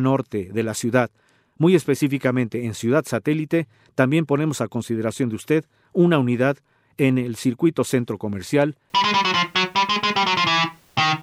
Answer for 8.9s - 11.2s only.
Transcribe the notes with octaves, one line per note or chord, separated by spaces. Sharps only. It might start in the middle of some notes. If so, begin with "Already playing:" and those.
G3
G#3
G3
F#3
F3
F#3
G3
G#3
G#3
G3
F#3
F3
E3
D#3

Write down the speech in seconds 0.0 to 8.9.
norte de la ciudad, muy específicamente en Ciudad Satélite, también ponemos a consideración de usted una unidad en el circuito centro comercial,